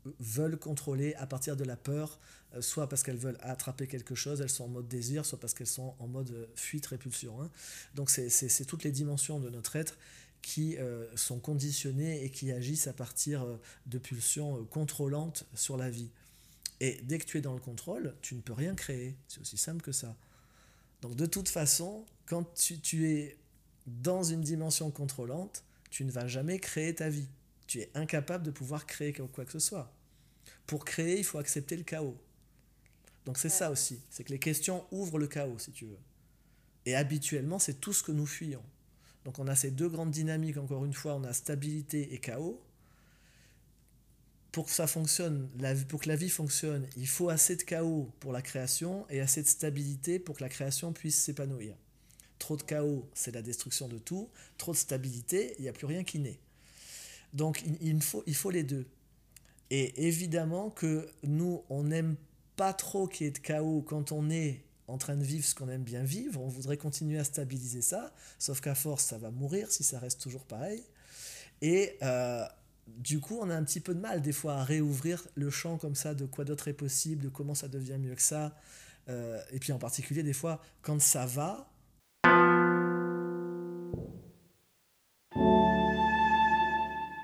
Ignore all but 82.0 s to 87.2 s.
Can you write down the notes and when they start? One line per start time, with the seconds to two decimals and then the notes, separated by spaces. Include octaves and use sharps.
82.24 F3 B3
85.35 D2 F#3 A3 A5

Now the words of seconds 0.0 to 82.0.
veulent contrôler à partir de la peur, euh, soit parce qu'elles veulent attraper quelque chose, elles sont en mode désir, soit parce qu'elles sont en mode euh, fuite, répulsion. Hein. Donc c'est toutes les dimensions de notre être qui euh, sont conditionnées et qui agissent à partir de pulsions contrôlantes sur la vie. Et dès que tu es dans le contrôle, tu ne peux rien créer. C'est aussi simple que ça. Donc de toute façon, quand tu, tu es dans une dimension contrôlante, tu ne vas jamais créer ta vie. Tu es incapable de pouvoir créer quoi que ce soit. Pour créer, il faut accepter le chaos. Donc c'est ça aussi, c'est que les questions ouvrent le chaos, si tu veux. Et habituellement, c'est tout ce que nous fuyons. Donc on a ces deux grandes dynamiques, encore une fois, on a stabilité et chaos. Pour que ça fonctionne, pour que la vie fonctionne, il faut assez de chaos pour la création et assez de stabilité pour que la création puisse s'épanouir. Trop de chaos, c'est la destruction de tout. Trop de stabilité, il n'y a plus rien qui naît. Donc il, faut, il faut les deux. Et évidemment que nous, on n'aime pas trop qu'il y ait de chaos quand on est en train de vivre ce qu'on aime bien vivre. On voudrait continuer à stabiliser ça, sauf qu'à force, ça va mourir si ça reste toujours pareil. Et euh, du coup, on a un petit peu de mal des fois à réouvrir le champ comme ça de quoi d'autre est possible, de comment ça devient mieux que ça. Euh, et puis en particulier, des fois, quand ça va,